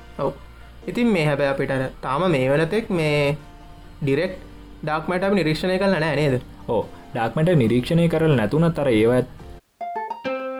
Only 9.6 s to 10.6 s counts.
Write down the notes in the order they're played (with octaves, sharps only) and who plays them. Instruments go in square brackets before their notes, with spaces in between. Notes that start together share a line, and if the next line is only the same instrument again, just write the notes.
[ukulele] F5
A4
A#5
[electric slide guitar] C4 [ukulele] C5
[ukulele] C5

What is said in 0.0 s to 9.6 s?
ඔව්. ඉතින් මේ හැබැ අපිට අර තාම මේ වනතෙක් මේ ඩිරෙක්් ඩක්මට නිරීක්ෂණය කල නෑ නේද? ඕ ඩක්මට නිරීක්ෂණය කරල නැතුන තර ඒවත්